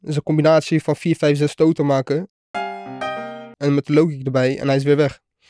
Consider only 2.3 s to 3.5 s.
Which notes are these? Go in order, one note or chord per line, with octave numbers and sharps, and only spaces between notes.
G3 F5 G#5
C3
D#5 G5
A#3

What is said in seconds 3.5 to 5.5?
En met de logic erbij. En hij is weer weg.